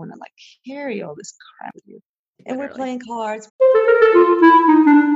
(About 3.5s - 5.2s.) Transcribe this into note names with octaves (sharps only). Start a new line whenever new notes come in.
C5
A4
A#4
A4
F4
E4
D#4
D4